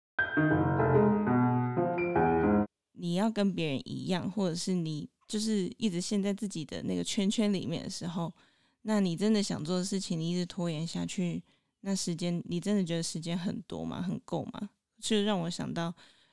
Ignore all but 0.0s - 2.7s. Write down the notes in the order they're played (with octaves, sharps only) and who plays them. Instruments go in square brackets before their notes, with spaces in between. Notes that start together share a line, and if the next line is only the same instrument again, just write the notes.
[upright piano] G6
D#3
F#1
F1
G#3
B2
F3
D7
E2
G#2